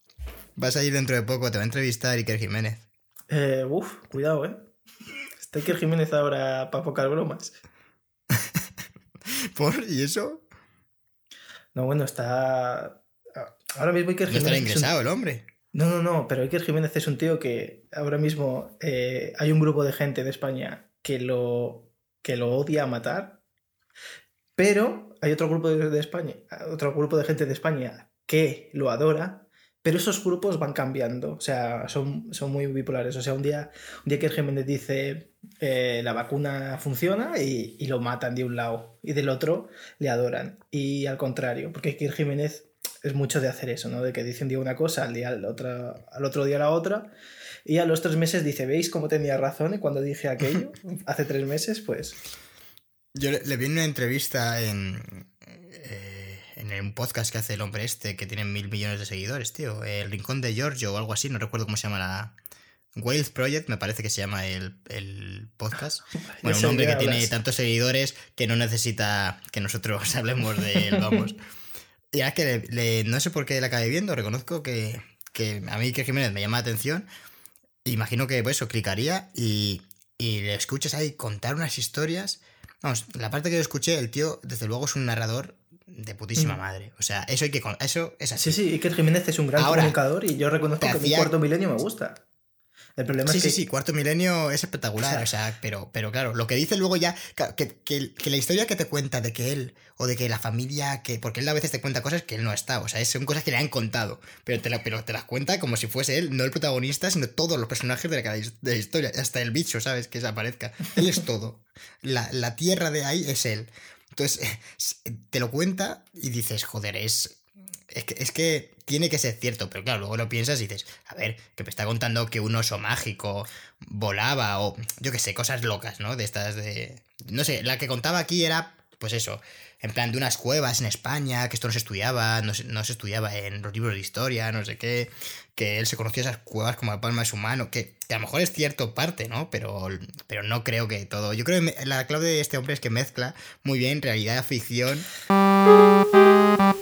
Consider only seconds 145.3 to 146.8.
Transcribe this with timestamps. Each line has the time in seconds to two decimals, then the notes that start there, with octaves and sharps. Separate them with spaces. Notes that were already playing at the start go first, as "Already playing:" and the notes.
Already playing: G3
145.66 G#4
146.13 G#3 G4
146.59 G3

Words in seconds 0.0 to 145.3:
Vas a ir dentro de poco, te va a entrevistar Iker Jiménez. Eh, uf, cuidado, ¿eh? Está Iker Jiménez ahora para pocas bromas. ¿Por? ¿Y eso? No, bueno, está... A ahora mismo Iker Jiménez. estará ingresado el hombre. No, no, no, pero Iker Jiménez es un tío que ahora mismo eh, hay un grupo de gente de España que lo, que lo odia a matar, pero hay otro grupo de, España, otro grupo de gente de España que lo adora, pero esos grupos van cambiando, o sea, son, son muy bipolares. O sea, un día, un Jiménez dice eh, la vacuna funciona y, lo matan de un lado, y del otro le adoran. Y al contrario, porque Iker Jiménez es mucho de hacer eso, ¿no? De que dice un día una cosa, al, día, al, al otro día la otra, y a los tres meses dice, ¿veis cómo tenía razón? Y cuando dije aquello, hace tres meses, pues yo le, vi en una entrevista en, eh, en un podcast que hace el hombre este, que tiene mil millones de seguidores, tío. El Rincón de Giorgio o algo así, no recuerdo cómo se llama la... Wales Project, me parece que se llama el, podcast. Bueno, un hombre que tiene tantos seguidores que no necesita que nosotros hablemos de él, vamos. Y ahora que no sé por qué la acabé viendo, reconozco que, que a mí que Jiménez me llama la atención. Imagino que pues, eso clicaría y, y le escuchas ahí contar unas historias Vamos, la parte que yo escuché, el tío, desde luego, es un narrador de putísima mm. madre. O sea, eso hay que. Eso es así. Sí, sí, Iker Jiménez es un gran comunicador y yo reconozco que mi cuarto milenio me gusta. El problema sí, es que... sí, sí, Cuarto Milenio es espectacular, o sea, pero, pero claro, lo que dice luego ya, que, que, la historia que te cuenta de que él, o de que la familia, que porque él a veces te cuenta cosas que él no está, o sea, son cosas que le han contado, pero te, pero te las cuenta como si fuese él, no el protagonista, sino todos los personajes de la, de la historia, hasta el bicho, ¿sabes? Que desaparezca. Él es todo. La, la tierra de ahí es él. Entonces, te lo cuenta y dices, joder, es, es que, es que tiene que ser cierto, pero claro, luego lo piensas y dices, a ver, que me está contando que un oso mágico volaba o yo qué sé, cosas locas, ¿no? De estas de... No sé, la que contaba aquí era, pues eso, en plan de unas cuevas en España, que esto no se estudiaba, no se, estudiaba en los libros de historia, no sé qué, que él se conocía esas cuevas como la palma de su mano, que, a lo mejor es cierto parte, ¿no? Pero, pero no creo que todo... Yo creo que la clave de este hombre es que mezcla muy bien realidad, ficción